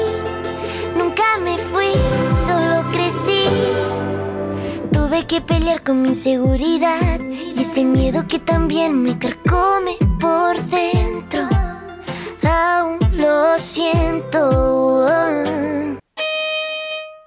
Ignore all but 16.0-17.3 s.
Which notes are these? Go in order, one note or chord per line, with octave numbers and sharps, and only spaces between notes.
D#5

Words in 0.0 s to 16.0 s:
Nunca me fui, solo crecí. Tuve que pelear con mi inseguridad este miedo que también me carcome por dentro. Aún lo siento.